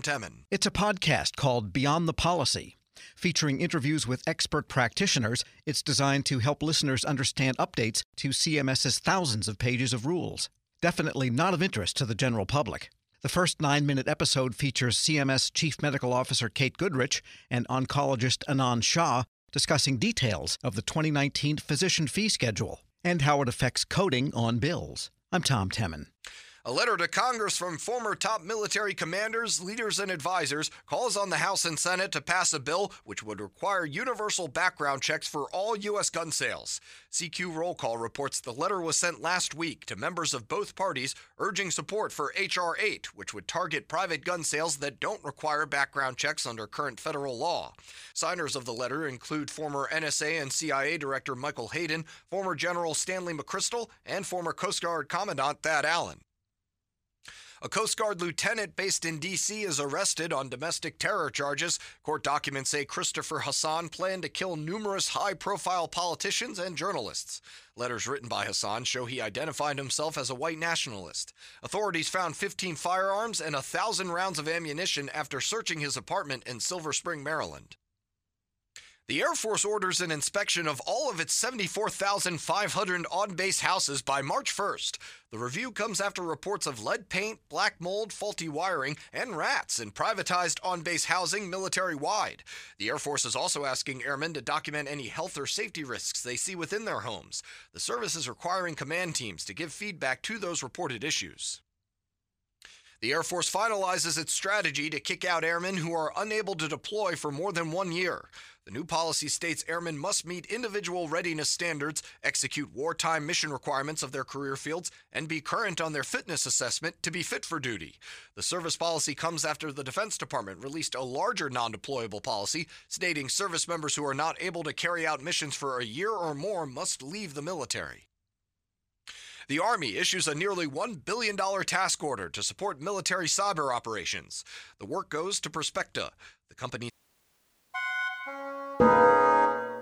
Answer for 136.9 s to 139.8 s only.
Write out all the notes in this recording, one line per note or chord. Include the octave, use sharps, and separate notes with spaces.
F#5 C6
C#4
A#3 C#4 D#4 G#4 B4